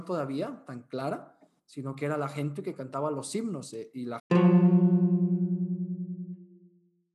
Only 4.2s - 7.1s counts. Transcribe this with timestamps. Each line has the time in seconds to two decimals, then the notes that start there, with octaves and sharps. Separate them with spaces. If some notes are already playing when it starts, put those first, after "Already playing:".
4.31 F3 F#3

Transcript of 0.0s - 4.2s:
todavía tan clara, sino que era la gente que cantaba los himnos eh, y la